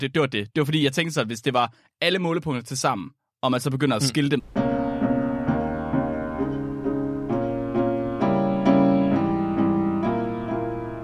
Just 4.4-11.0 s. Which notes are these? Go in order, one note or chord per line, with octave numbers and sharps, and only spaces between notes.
C#2 B2 A#3 C#4
C#2 B2 A#3 C#4
D#2 D#3 A#3 C#4
D#2 D#3 A#3 C#4
C#3 G#3 D#4
C#3 G#3 D#4
A#2 A#3 C#4
A#2 A#3 C#4
C#3 G3 A#3 C#4 E4
C#3 G3 A#3 C#4 E4
G#2 E3 G3
G#2 E3 G3
A#2 A#3 E4
A#2 A#3 E4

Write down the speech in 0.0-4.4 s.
det, det var det. Det var fordi, jeg tænkte så, at hvis det var alle målepunkter til sammen, og man så begynder at skille det